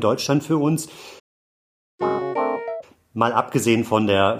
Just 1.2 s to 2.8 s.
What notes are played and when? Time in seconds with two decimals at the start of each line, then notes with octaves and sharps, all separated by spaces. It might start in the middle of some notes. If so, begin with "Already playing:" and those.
2.01 C2 F#2 G#3 F#4
2.21 C#3
2.35 A3 C4 D4 A#4
2.68 E5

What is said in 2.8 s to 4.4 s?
Mal abgesehen von der